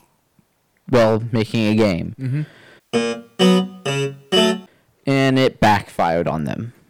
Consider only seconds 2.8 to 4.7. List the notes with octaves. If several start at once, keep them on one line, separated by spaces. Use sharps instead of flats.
A#2
F#3 B3
C#3
F#3 A3